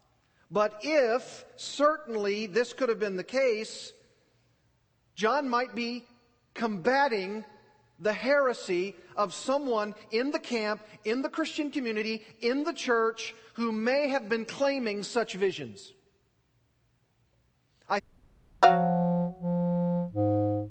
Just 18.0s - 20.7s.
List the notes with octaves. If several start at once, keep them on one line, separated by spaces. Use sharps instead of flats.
F3 F#3 F#4 F5
F3
G#2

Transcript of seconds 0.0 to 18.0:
But if certainly this could have been the case, John might be combating the heresy of someone in the camp, in the Christian community, in the church, who may have been claiming such visions. I